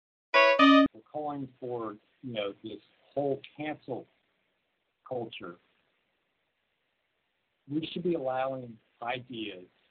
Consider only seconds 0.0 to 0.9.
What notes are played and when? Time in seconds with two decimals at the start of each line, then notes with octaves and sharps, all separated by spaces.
0.34 E4 B4 C#5
0.59 C#4 D5 D#5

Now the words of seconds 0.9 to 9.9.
We're calling for, you know, this whole cancel culture. We should be allowing ideas